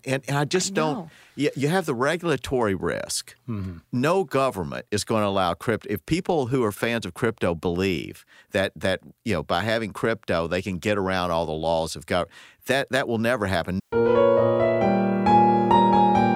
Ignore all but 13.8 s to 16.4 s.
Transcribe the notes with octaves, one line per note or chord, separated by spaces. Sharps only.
A#2 A#4
B4
C#5
A#2 D#5
E5
G3 G5
A#2 G#5
G3 A#5
G#5
A#2 G5